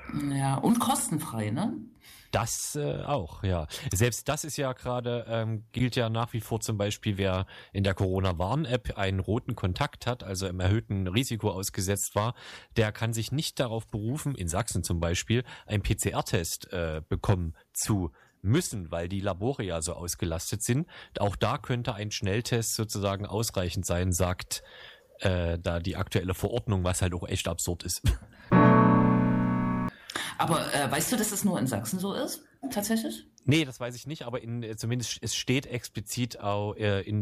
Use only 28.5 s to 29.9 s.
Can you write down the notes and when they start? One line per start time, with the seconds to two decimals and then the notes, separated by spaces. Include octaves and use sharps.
28.52 B2 F#3 A3 D4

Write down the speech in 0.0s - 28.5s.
ja, und kostenfrei, ne? Das äh, auch, ja. Selbst das ist ja gerade, ähm, gilt ja nach wie vor zum Beispiel, wer in der Corona-Warn-App einen roten Kontakt hat, also im erhöhten Risiko ausgesetzt war, der kann sich nicht darauf berufen, in Sachsen zum Beispiel, einen PCR-Test äh, bekommen zu müssen, weil die Labore ja so ausgelastet sind. Auch da könnte ein Schnelltest sozusagen ausreichend sein, sagt äh, da die aktuelle Verordnung, was halt auch echt absurd ist.